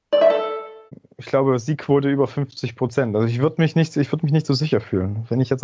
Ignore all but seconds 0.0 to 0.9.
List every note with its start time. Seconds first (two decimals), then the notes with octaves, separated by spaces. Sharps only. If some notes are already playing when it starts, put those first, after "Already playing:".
0.13 D5
0.21 E5
0.30 A4